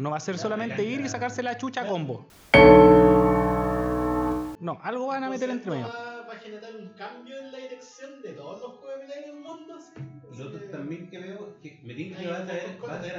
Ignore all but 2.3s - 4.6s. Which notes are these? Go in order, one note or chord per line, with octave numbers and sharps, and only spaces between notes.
B1 D3 A4 C#5 C#7 G7